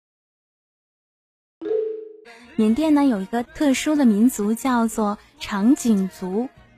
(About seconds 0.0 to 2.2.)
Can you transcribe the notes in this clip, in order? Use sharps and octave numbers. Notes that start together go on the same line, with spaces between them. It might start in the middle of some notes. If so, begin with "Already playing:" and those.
E4 G#4 A4 B4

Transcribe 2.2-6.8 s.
缅甸呢有一个特殊的民族叫做长颈族，